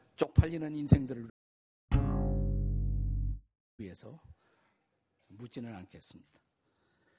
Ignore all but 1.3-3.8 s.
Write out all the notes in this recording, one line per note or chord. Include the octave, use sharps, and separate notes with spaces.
G1 C#3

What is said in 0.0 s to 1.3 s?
쪽팔리는 인생들을